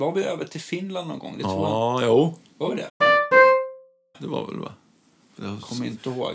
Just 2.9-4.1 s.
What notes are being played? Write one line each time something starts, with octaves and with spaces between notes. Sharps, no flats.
D5
C5